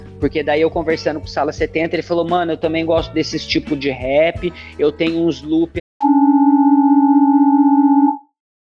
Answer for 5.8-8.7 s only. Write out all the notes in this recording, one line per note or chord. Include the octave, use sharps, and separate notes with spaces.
C#4 D4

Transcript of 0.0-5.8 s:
Porque daí eu conversando com o Sala 70, ele falou, mano, eu também gosto desses tipo de rap, eu tenho uns loop